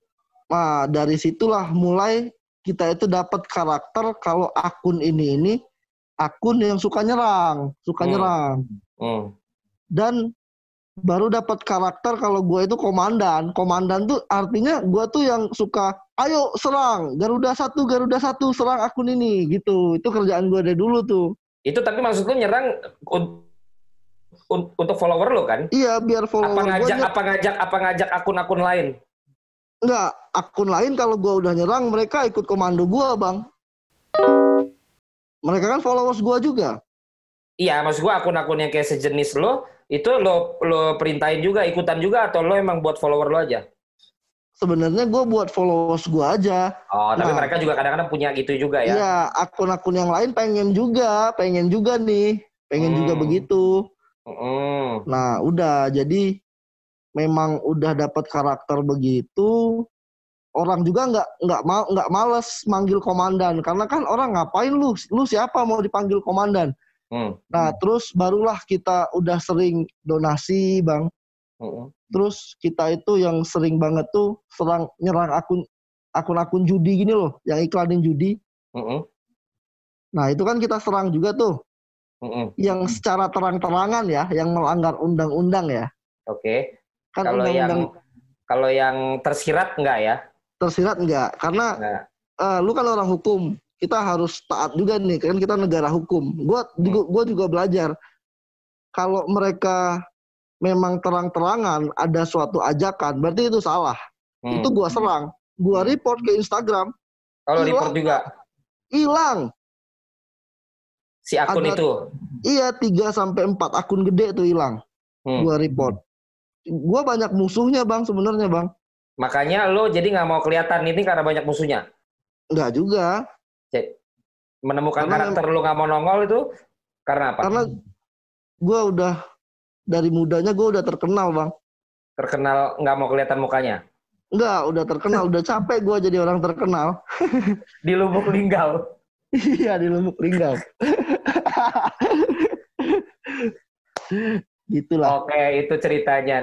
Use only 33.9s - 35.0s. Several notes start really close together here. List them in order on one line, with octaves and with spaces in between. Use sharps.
D#5 G4 B4 C#4